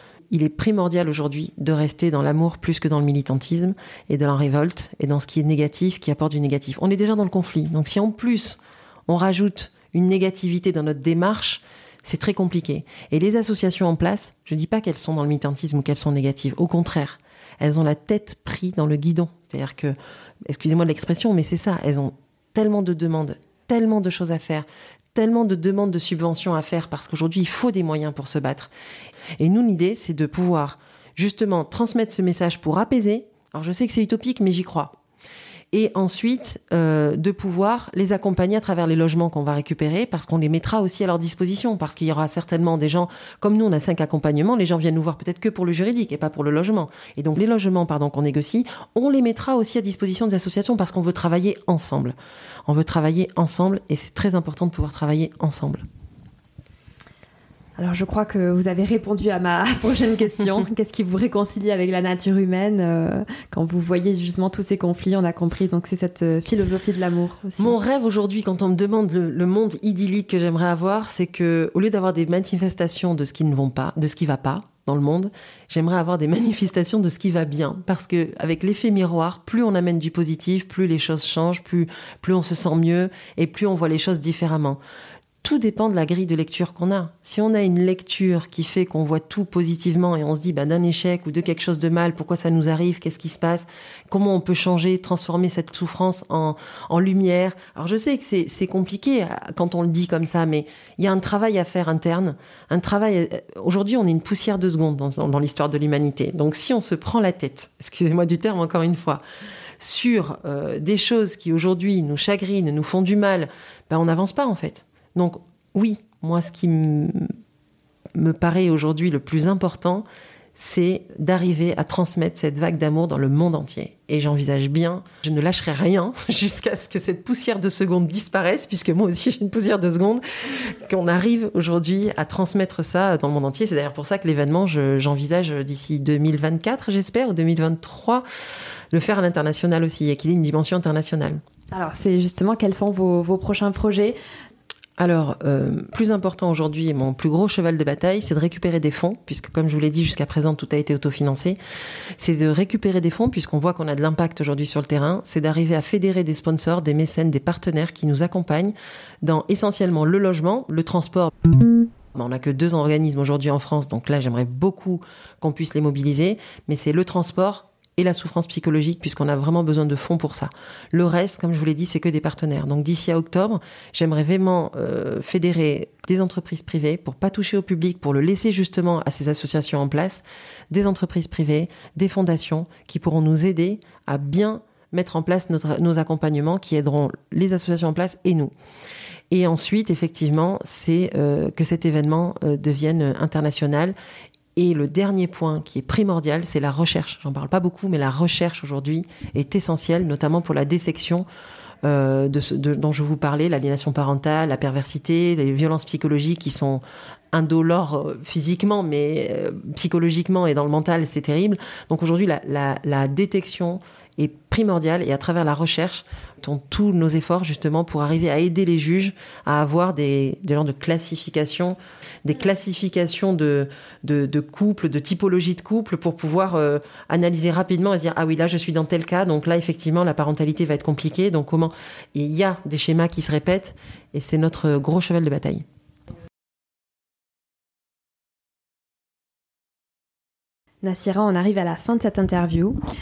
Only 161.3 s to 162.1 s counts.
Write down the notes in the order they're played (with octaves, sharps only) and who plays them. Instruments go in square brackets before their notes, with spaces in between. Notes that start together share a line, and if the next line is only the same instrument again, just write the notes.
[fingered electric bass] E3
C3
A#3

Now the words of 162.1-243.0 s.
Ben, on n'a que deux organismes aujourd'hui en France, donc là, j'aimerais beaucoup qu'on puisse les mobiliser. Mais c'est le transport et la souffrance psychologique, puisqu'on a vraiment besoin de fonds pour ça. Le reste, comme je vous l'ai dit, c'est que des partenaires. Donc d'ici à octobre, j'aimerais vraiment euh, fédérer des entreprises privées pour pas toucher au public, pour le laisser justement à ces associations en place, des entreprises privées, des fondations qui pourront nous aider à bien mettre en place nos accompagnements qui aideront les associations en place et nous. Et ensuite, effectivement, c'est euh, que cet événement euh, devienne international et le dernier point qui est primordial, c'est la recherche. J'en parle pas beaucoup, mais la recherche aujourd'hui est essentielle, notamment pour la dissection euh, de, dont je vous parlais, l'aliénation parentale, la perversité, les violences psychologiques qui sont indolores euh, physiquement, mais euh, psychologiquement et dans le mental, c'est terrible. Donc aujourd'hui, la, la, la détection, primordial et à travers la recherche, tous nos efforts justement pour arriver à aider les juges à avoir des, des genres de classification, des classifications de, de, de couples, de typologie de couples pour pouvoir euh, analyser rapidement et se dire ah oui là je suis dans tel cas donc là effectivement la parentalité va être compliquée donc comment il y a des schémas qui se répètent et c'est notre gros cheval de bataille. Nassira, on arrive à la fin de cette interview.